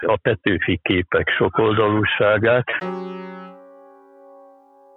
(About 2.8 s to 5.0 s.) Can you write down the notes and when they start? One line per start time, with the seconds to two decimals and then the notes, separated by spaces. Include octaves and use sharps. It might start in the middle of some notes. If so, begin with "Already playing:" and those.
2.81 F#3 C#4 G4 B4